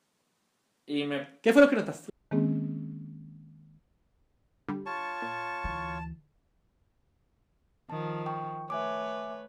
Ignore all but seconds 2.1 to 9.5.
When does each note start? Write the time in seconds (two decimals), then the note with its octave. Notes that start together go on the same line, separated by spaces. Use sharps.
2.31 D#3 G#3 A#3 C4 C#4 G#4
4.69 D3 G3
4.86 F4 C#5 A5 C#6
5.22 A#2
5.64 D2 E3
7.90 D#3 F3 A5
8.26 G5 C#6
8.70 A3 B4 C#5 E5 G#5 D6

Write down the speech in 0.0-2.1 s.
Y me. ¿Qué fue lo que notaste?